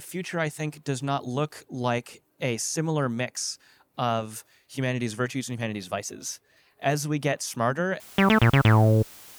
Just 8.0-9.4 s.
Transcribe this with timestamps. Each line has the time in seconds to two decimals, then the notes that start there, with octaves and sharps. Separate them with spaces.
8.18 G3
8.30 A3
8.42 A#2
8.53 C#3
8.65 A2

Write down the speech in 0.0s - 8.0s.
future i think does not look like a similar mix of humanity's virtues and humanity's vices. As we get smarter